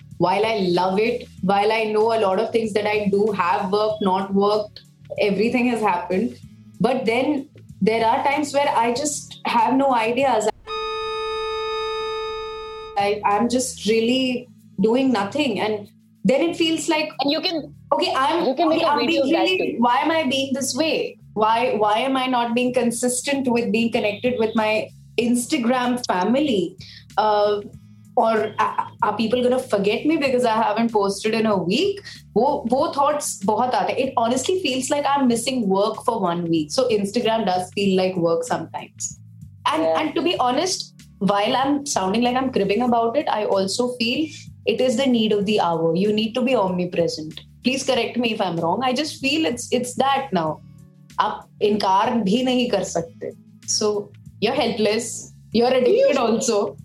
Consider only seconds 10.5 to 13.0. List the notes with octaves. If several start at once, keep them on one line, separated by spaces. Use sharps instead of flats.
A4 D#6